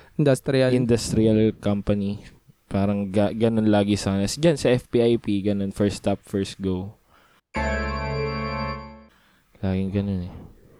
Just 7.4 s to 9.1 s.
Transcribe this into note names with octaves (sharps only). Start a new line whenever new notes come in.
C#2 A3 C5 C#5 D7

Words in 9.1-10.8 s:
Laging ganun eh.